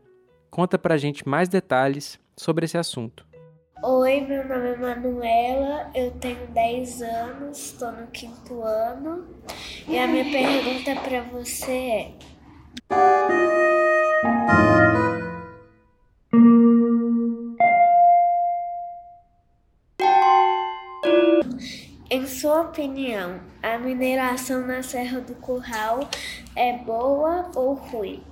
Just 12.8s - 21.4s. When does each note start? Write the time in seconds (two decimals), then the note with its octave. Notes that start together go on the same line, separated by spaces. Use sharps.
12.90 G4 G#4 D5 F#5
13.29 F4 D#5
14.23 A#3 G#5
14.48 F2 A2 D#3 F4 D#5
14.94 B4
16.33 A#3
17.60 F5
20.00 F#4 G5 A5
20.22 C6
21.03 E4 F4 D5